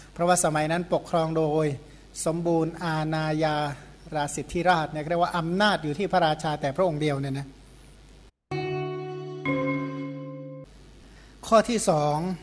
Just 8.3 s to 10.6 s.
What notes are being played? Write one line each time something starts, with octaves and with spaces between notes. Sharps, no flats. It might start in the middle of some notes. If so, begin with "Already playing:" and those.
D3 E4 F#4
D3 C#4 C5